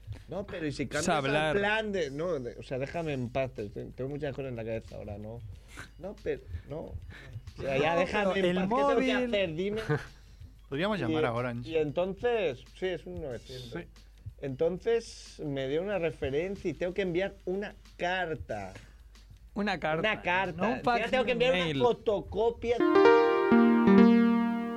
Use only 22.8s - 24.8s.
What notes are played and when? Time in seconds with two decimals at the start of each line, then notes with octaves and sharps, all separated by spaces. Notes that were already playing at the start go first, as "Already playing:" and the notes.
Already playing: D#4 F4
22.95 G4
23.05 A#4
23.51 A#3
23.87 G3
23.98 A#3